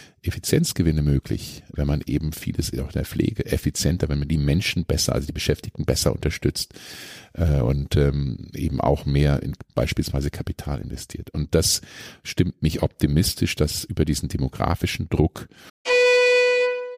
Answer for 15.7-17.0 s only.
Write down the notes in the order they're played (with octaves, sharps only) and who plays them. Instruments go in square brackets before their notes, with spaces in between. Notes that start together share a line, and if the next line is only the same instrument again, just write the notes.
[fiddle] B4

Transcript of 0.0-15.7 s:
Effizienzgewinne möglich, wenn man eben vieles auch in der Pflege effizienter, wenn man die Menschen besser, also die Beschäftigten besser unterstützt äh, und ähm, eben auch mehr in beispielsweise Kapital investiert. Und das stimmt mich optimistisch, dass über diesen demografischen Druck